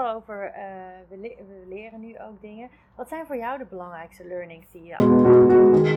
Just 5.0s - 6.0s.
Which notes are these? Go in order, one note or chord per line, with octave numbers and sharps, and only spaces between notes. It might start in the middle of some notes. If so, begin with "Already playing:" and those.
Already playing: B2 G#3
B3
B2 F#4
B2
F#4
G#3
D#3 G#4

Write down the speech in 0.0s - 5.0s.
al over, we, le we, leren nu ook dingen. Wat zijn voor jou de belangrijkste learnings die je de